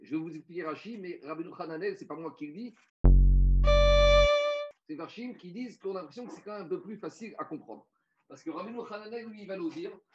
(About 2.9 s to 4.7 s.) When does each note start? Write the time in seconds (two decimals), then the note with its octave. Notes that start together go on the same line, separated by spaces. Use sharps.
3.04 F#1
3.65 D5